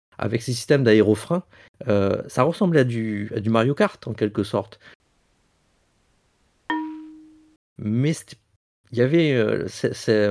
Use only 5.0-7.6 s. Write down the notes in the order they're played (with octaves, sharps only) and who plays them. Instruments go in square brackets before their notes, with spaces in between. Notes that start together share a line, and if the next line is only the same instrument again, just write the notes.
[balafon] D#4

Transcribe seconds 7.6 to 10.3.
Mais c'était- il y avait euh, c'est-